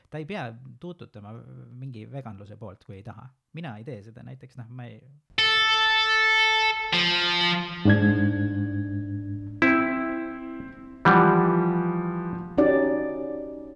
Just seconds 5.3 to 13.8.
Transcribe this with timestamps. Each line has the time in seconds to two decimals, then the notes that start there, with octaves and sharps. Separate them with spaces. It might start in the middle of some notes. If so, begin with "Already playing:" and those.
5.39 A4
6.93 F3
7.85 G#2 D4 G#6
9.62 C4 E4
11.05 E3 F3 G3 F#5
12.58 C#4 D#4 F#4 G4 D5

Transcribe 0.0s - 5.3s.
ta ei pea tuututama mingi veganluse poolt, kui ei taha. mina ei tee seda näiteks, noh, ma ei,